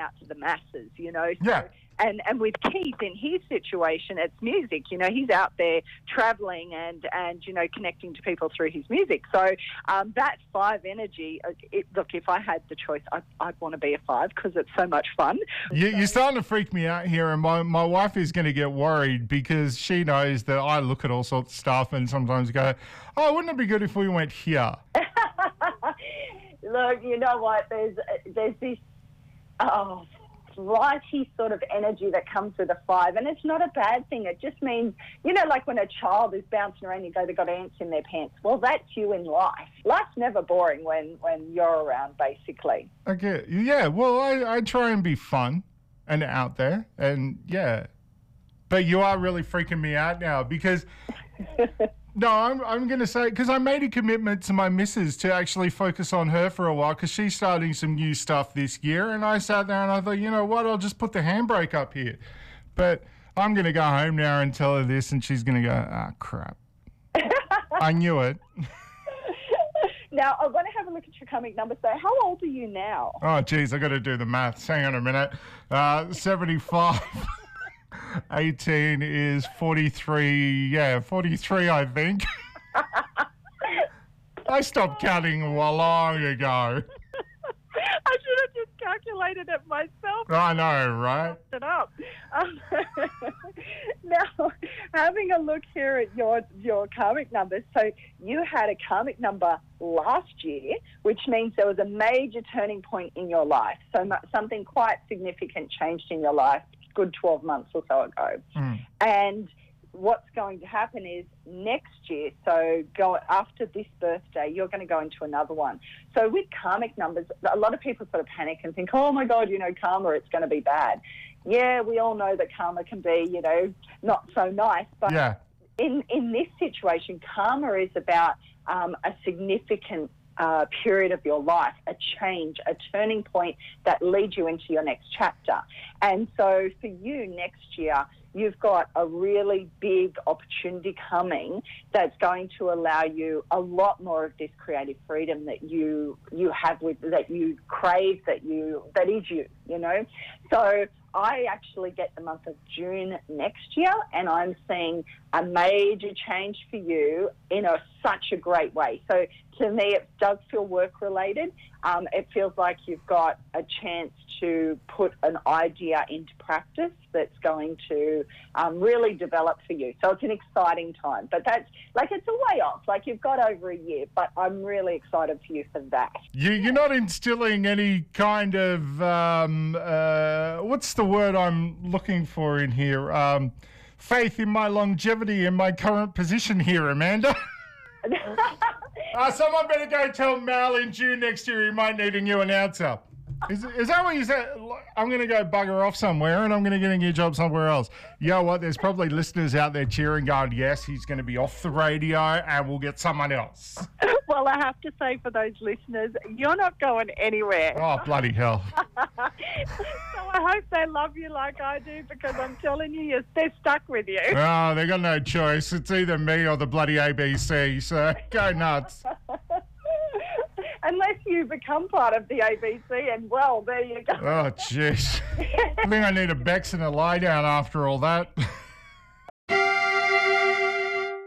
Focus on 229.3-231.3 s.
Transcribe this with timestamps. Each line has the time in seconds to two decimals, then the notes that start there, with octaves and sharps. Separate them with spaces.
229.50 G4 F5